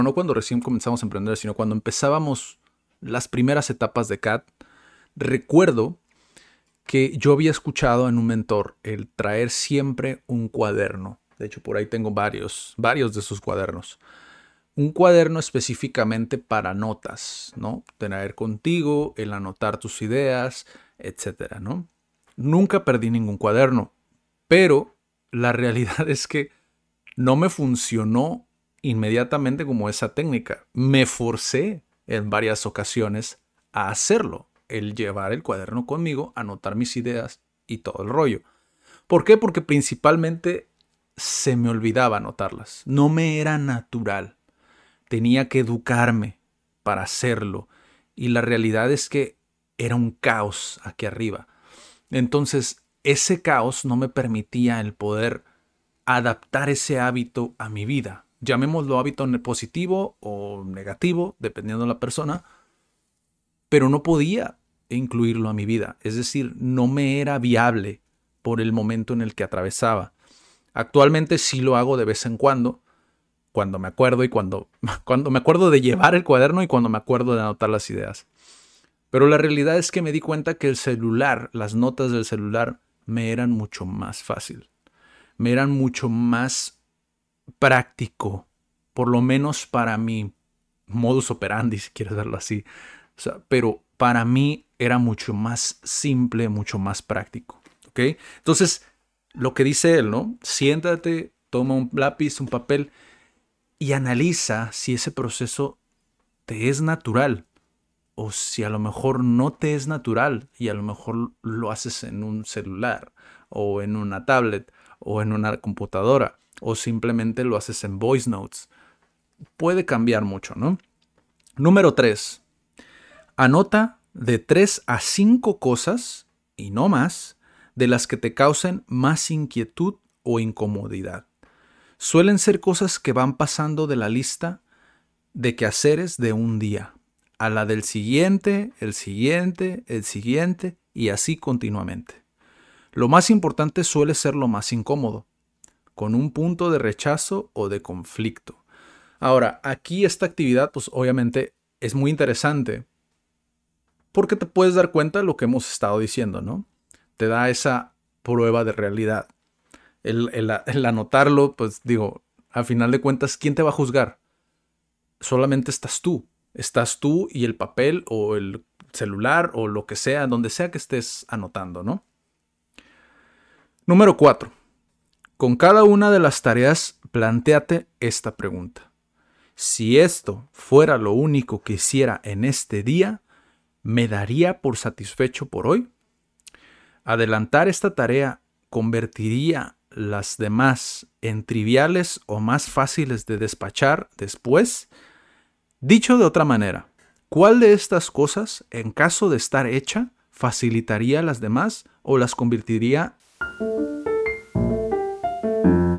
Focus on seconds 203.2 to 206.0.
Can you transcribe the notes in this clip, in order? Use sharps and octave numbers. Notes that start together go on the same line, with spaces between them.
F6
A3
D4
A4
C7
A#1
A3
G4
F5
A3
F2